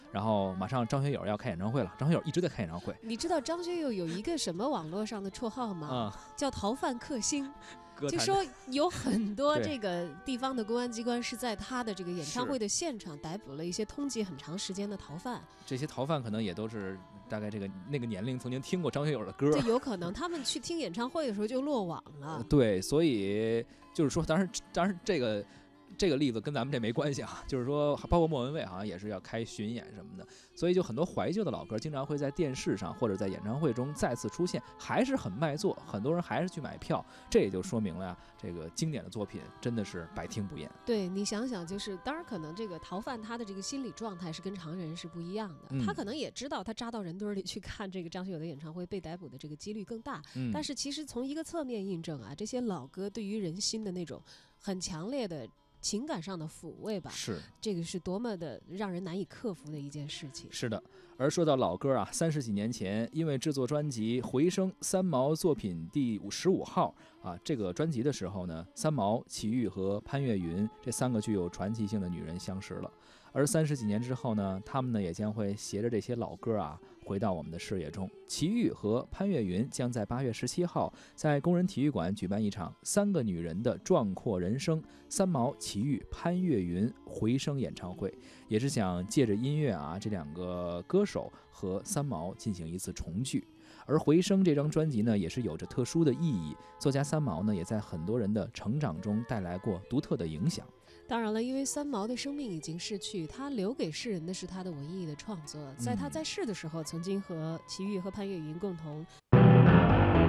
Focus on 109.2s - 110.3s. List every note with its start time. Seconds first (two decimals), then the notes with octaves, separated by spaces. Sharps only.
109.33 B2 E3 G3
109.66 A1 F2
109.89 G1
110.15 E2 E3